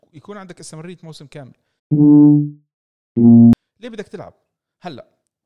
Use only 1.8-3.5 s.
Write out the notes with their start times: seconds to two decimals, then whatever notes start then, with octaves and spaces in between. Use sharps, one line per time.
1.91 D3
3.16 A#2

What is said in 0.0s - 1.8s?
يكون عندك استمراريه موسم كامل.